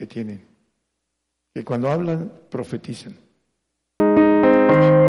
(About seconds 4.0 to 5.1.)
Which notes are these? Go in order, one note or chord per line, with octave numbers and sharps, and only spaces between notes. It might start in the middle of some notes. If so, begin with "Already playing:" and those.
Already playing: G#3 D#4
D#4
C4
D#3 C5